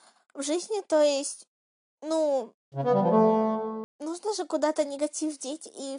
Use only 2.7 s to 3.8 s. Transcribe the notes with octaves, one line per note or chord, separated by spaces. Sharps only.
C#3
B3
G3
F3
A3